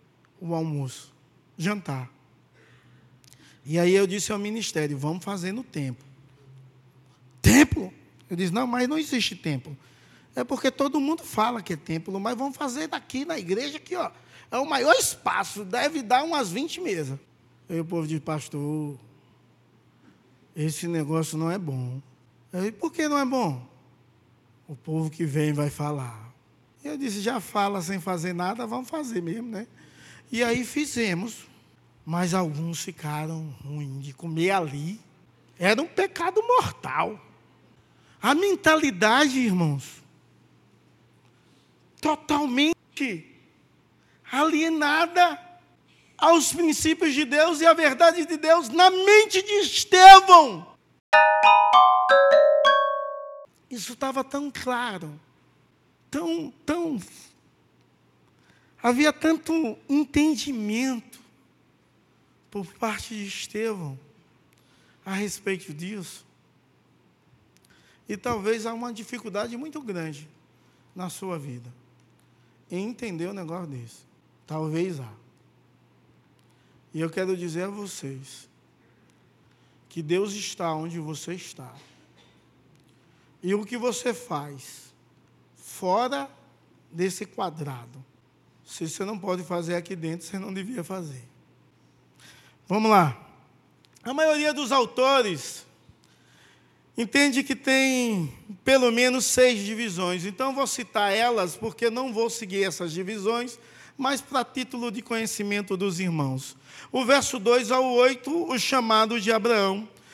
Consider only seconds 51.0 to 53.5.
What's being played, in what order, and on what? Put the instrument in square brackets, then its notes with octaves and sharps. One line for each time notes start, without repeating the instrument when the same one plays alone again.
[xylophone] D#5 G#5 A#5 D#6 F#6 A6
G#5 A#5 B5 D#6
F#5 C6 D6
C#5 E6 G6
D5 D#5
C#6 G6 G#6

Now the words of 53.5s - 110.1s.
Isso estava tão claro tão, tão. Havia tanto entendimento por parte de Estevão, a respeito disso. E talvez há uma dificuldade muito grande na sua vida em entender o negócio desse. Talvez há. E eu quero dizer a vocês que Deus está onde você está. E o que você faz fora desse quadrado, se você não pode fazer aqui dentro, você não devia fazer. Vamos lá. A maioria dos autores entende que tem pelo menos seis divisões. Então, vou citar elas, porque não vou seguir essas divisões, mas para título de conhecimento dos irmãos. O verso 2 ao 8, o chamado de Abraão.